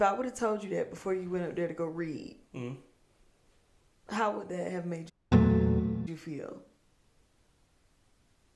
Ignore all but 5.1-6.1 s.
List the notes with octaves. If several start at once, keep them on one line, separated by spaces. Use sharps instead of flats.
E2 A#2 F#3 A3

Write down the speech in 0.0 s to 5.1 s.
I would have told you that before you went up there to go read, mm how would that have made